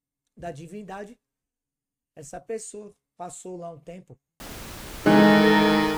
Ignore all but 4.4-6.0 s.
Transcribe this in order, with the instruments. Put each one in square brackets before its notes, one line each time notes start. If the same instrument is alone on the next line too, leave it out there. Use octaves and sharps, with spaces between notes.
[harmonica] D#3 [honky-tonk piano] E3 [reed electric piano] G#3 [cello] A4 A#4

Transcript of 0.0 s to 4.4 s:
da divindade. Essa pessoa passou lá um tempo